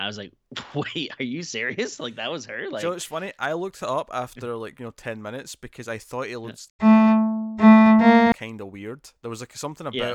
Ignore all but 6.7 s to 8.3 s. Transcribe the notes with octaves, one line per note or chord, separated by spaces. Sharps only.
A3
A3
A#3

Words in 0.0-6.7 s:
I was like, wait, are you serious? Like that was her? Like, so it's funny. I looked it up after like, you know, 10 minutes because I thought it looked